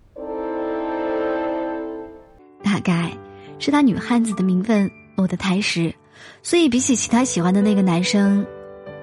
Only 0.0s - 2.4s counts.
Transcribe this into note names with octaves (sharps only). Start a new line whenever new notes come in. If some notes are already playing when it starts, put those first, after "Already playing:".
C4 D#4 E4 A4 C5 D5